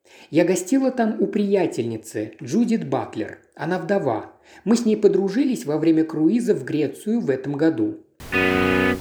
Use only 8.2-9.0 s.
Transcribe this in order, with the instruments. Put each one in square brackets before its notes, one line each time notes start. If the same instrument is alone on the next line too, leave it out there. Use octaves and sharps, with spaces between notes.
[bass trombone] F#2 [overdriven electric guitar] B3 C#4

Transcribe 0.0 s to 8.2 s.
Я гостила там у приятельницы, Джудит Батлер. Она вдова. Мы с ней подружились во время круиза в Грецию в этом году.